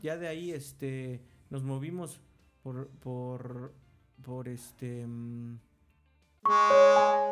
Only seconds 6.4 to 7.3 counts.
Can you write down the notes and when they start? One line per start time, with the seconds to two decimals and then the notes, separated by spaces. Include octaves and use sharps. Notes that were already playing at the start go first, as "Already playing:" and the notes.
6.45 G#3 C#6
6.70 C#5
6.96 G#5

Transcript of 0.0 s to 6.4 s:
Ya de ahí, este, nos movimos por, por, por este, mm,